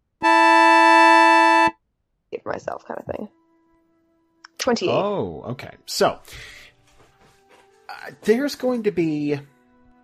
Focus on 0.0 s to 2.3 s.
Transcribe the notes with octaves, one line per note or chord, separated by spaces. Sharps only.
E4 A5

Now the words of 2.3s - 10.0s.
it for myself, kind of thing. Twenty-eight. Oh, okay. So there's going to be